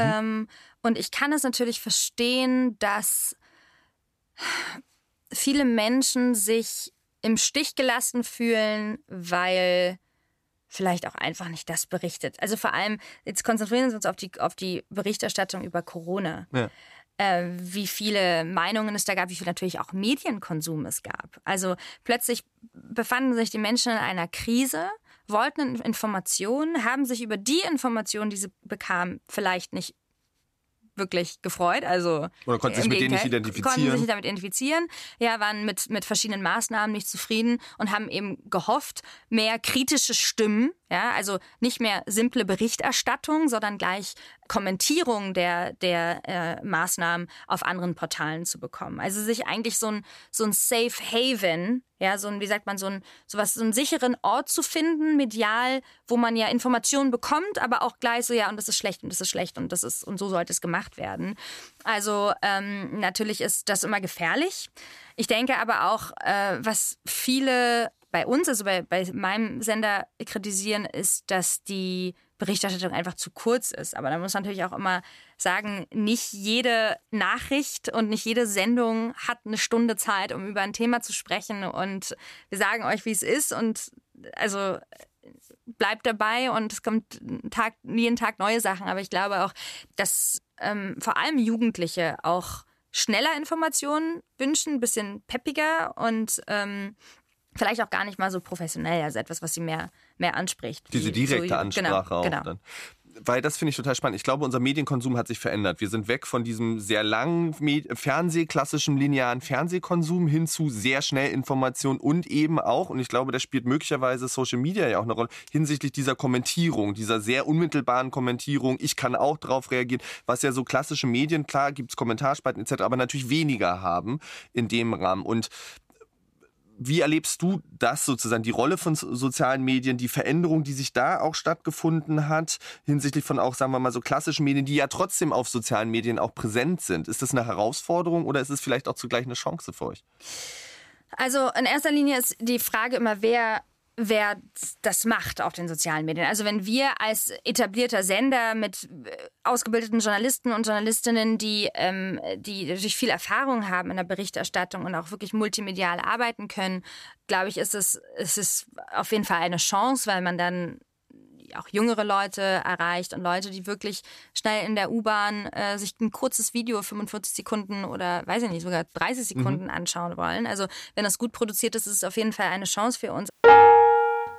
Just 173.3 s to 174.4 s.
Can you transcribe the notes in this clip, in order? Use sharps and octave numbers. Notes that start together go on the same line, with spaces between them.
A#4 G#5